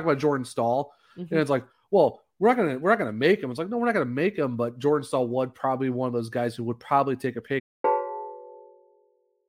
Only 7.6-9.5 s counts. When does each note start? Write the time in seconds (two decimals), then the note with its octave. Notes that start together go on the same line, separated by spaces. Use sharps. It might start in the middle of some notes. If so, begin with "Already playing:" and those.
7.84 F#4 G#4 B4 C#5 F5 A5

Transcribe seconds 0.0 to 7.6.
about Jordan Staal, Mhm. and it's like, well, we're not gonna we're not gonna make him. It's like, no, we're not gonna make him. But Jordan Staal would probably one of those guys who would probably take a pay